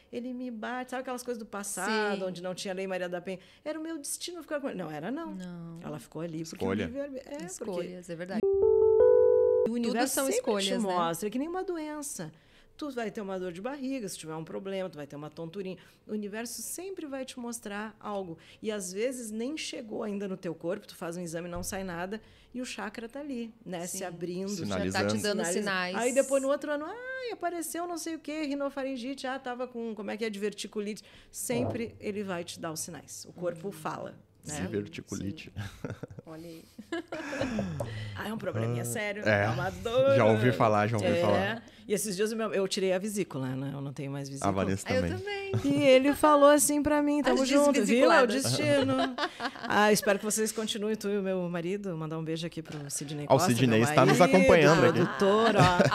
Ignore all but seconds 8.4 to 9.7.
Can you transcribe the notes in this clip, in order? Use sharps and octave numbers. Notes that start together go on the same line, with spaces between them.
G4
A4
A4
B4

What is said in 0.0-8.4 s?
ele me bate. Sabe aquelas coisas do passado, Sim. onde não tinha lei Maria da Penha? Era o meu destino ficar com ele. Não, era não. Não. Ela ficou ali porque Escolha. o livre-arbítrio- é, Escolhas, porque- é verdade.